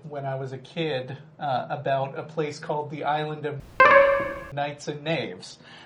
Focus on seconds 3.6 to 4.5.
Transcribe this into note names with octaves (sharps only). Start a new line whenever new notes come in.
C5
D5
C#5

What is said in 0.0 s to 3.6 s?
when I was a kid uh, about a place called the Island of